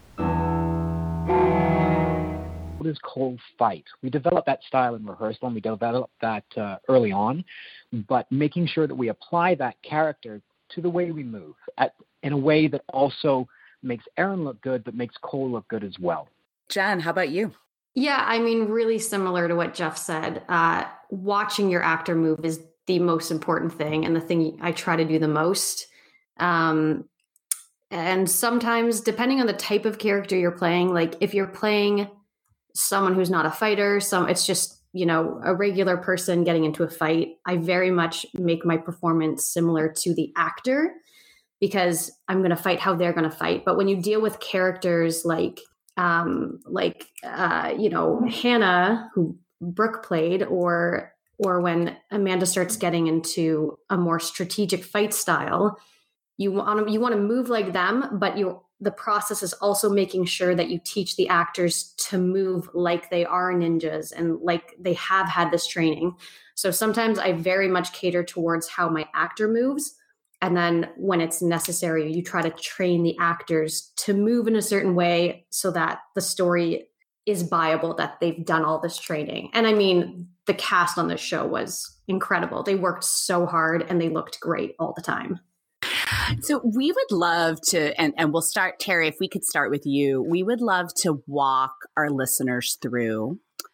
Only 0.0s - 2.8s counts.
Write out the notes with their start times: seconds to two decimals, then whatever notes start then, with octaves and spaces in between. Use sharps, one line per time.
0.18 E2 D4 E6
1.29 D#3 E3 F#3 F#4 F5 A5